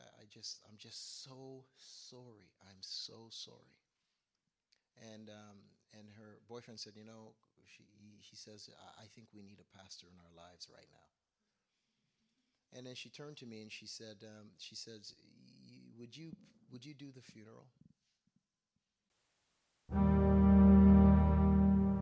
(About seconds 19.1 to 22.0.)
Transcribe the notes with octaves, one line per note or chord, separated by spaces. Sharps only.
D#2 A2 G3